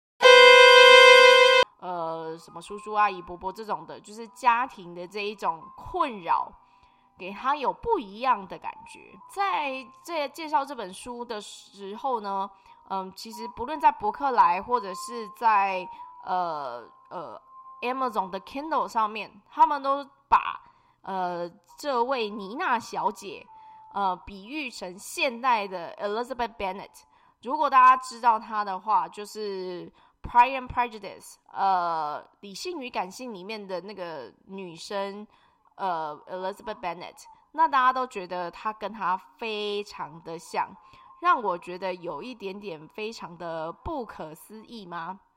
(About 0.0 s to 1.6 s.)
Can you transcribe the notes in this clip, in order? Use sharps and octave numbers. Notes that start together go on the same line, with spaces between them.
B4 C5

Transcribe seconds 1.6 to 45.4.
呃什么叔叔阿姨伯伯这种的，就是家庭的这一种困扰，给她有不一样的感觉。在这介绍这本书的时候呢。嗯，其实不论在博客来或者是在呃呃 Amazon 的 Kindle 上面，他们都把 呃这位妮娜小姐 呃比喻成现代的 Elizabeth Bennet。如果大家知道她的话，就是《Pride and Prejudice》呃《理性与感性》里面的那个女生 呃 Elizabeth Bennet，那大家都觉得她跟她非常的像。让我觉得有一点点非常的不可思议吗？